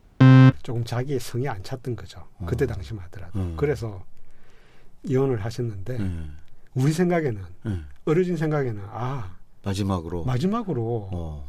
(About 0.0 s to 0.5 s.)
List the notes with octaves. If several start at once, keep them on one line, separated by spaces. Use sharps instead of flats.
C3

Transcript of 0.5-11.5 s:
조금 자기의 성이 안 찼던 거죠. 어. 그때 당시만 하더라도. 음. 그래서 이혼을 하셨는데 네. 우리 생각에는 네. 어려진 생각에는 아 마지막으로 마지막으로 어.